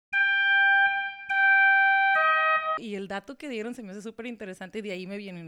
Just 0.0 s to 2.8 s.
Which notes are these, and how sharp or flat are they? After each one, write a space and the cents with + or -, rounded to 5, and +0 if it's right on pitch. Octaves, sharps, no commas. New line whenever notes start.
G5 +15
G5 -5
D#5 +25